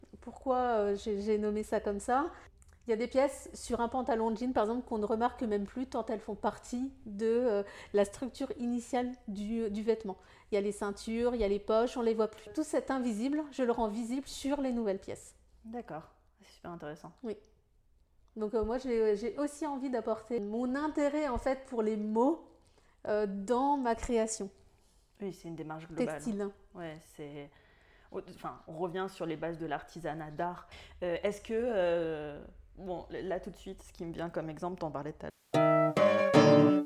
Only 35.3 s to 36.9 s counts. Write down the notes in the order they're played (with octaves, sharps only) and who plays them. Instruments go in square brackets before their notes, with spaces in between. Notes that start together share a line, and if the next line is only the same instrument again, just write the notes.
[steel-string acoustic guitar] D#3 [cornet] E5
[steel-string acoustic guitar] G#2 [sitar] G3 [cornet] C#5
[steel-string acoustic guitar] A#2 D3 D#3 [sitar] F#3 D4 A4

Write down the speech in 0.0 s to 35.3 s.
Pourquoi euh, j'ai nommé ça comme ça? Il y a des pièces sur un pantalon de jean, par exemple, qu'on ne remarque même plus tant elles font partie de euh, la structure initiale du, vêtement. Il y a les ceintures, il y a les poches, on les voit plus. Tout cet invisible, je le rends visible sur les nouvelles pièces. D'accord, c'est super intéressant. Oui. Donc euh, moi, j'ai aussi envie d'apporter mon intérêt en fait pour les mots euh, dans ma création. Oui, c'est une démarche globale. Textile. Ouais, c'est. Enfin, on revient sur les bases de l'artisanat d'art. Est-ce que Bon, là tout de suite, ce qui me vient comme exemple, t'en parlais tout à